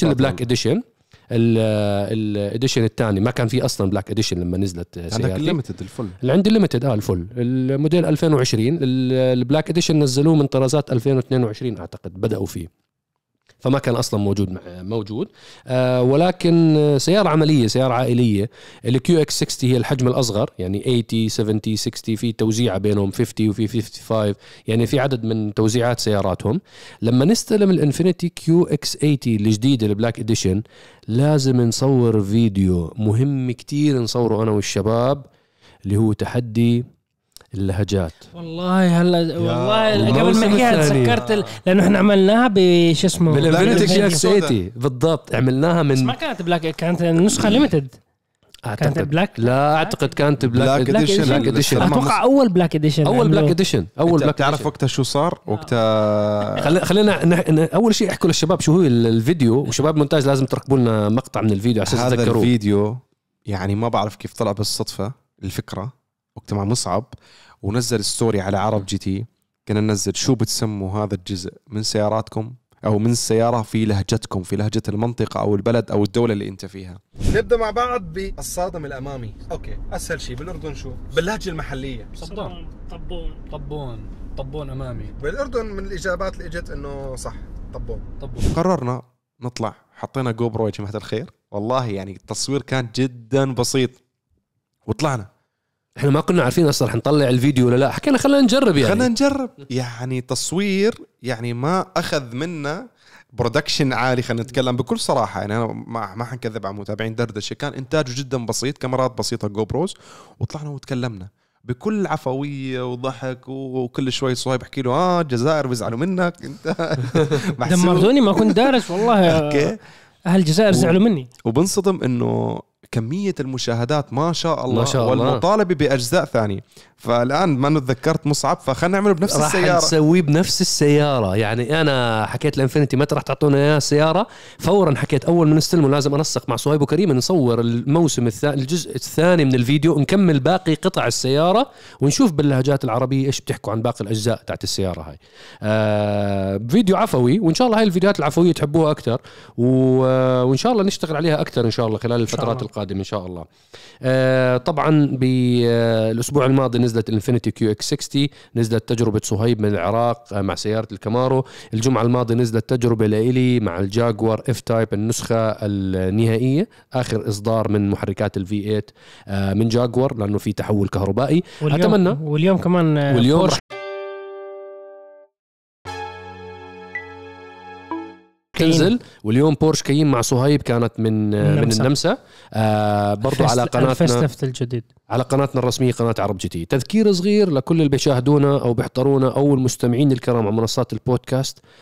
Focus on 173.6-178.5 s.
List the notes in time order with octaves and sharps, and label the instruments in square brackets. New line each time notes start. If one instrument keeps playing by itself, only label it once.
[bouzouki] D4 G4
[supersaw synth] F#2 A4 G#5
[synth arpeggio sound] B6
E4